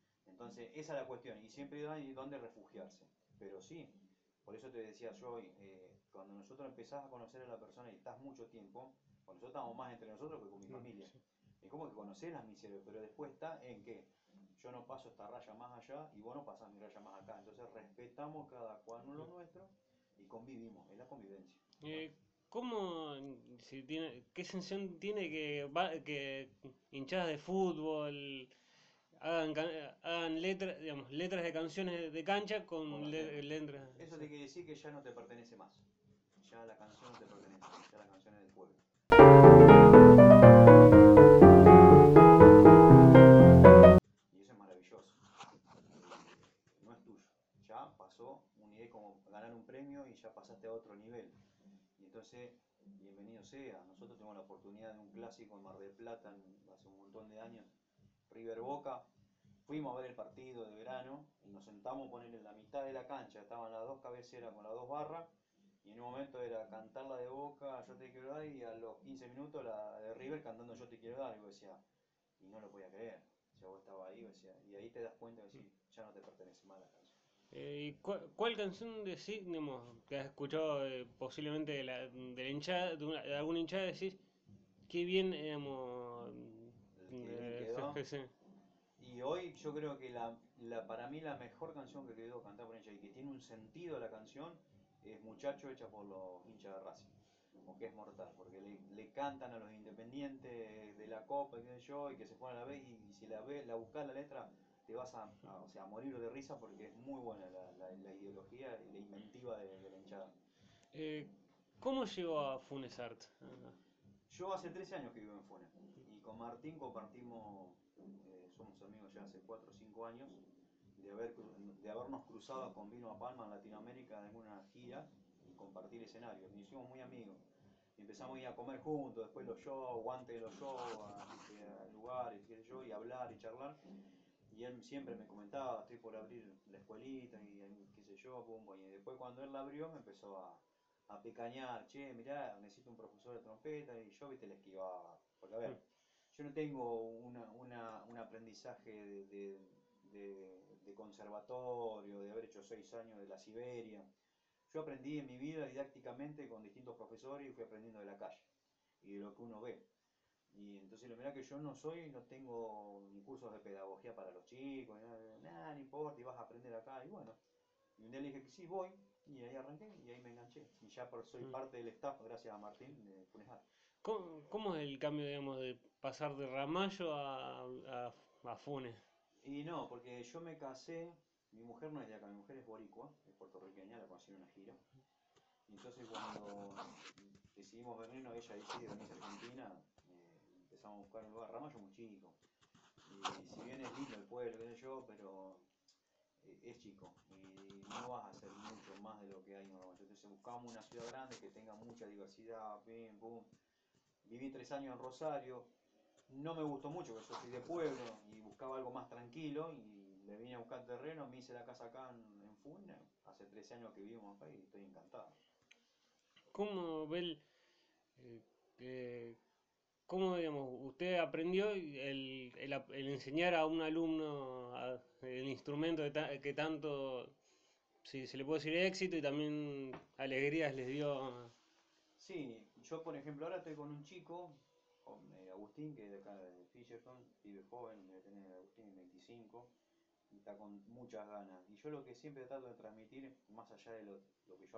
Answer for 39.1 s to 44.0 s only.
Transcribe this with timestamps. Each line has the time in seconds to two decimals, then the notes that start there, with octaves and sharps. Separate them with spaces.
39.12 A#4
39.19 C#3 G4 A4
39.43 E2 G4 A4
39.60 A4
39.68 G#3 G#4 A#4
39.93 B2 A4 B4
40.18 G3 D5
40.30 D#5
40.42 A#2 C5 D5
40.67 D#3 B4 C#5
40.92 G#2 A#4 C5
41.17 D3 A4 B4
41.41 F#2 F4 G4
41.66 F3 F#4 G#4
41.91 D3
42.16 E3 G#4 A#4
42.40 G#2 A4 B4
42.65 E3 G#4 A#4
42.90 C3
43.14 C3 A#4 C5
43.40 F2
43.64 F#3 B4 C#5
43.83 D#5